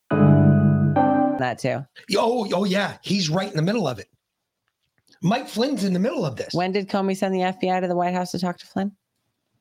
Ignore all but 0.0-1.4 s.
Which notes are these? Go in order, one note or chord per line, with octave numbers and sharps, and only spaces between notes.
G2 D3 G#3 E4 D#6 F#6
C4 D4 G5